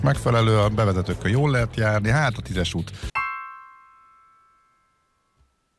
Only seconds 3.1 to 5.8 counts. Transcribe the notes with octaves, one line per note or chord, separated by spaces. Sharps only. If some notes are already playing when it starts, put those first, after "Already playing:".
C6 C#6 E6 G6 C7 E7